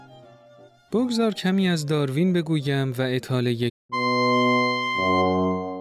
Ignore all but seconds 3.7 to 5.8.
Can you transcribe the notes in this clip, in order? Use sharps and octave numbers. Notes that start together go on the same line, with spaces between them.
B2 C6
F#2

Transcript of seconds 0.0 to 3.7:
بگذار کمی از داروین بگویم و اطاله